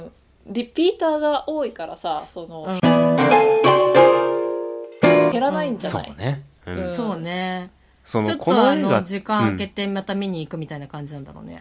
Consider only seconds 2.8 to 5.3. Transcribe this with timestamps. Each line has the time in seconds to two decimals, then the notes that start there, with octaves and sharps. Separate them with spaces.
2.83 E3 B3 D5
3.18 D2 D3 A#3 C4 F#5
3.31 A4 F5 G#5
3.64 E4 F#4 G4 D5 G5 C6
3.95 F4 G#4 A#4 C5 D5
5.03 E3 A#3 D4 F4 F#4 D5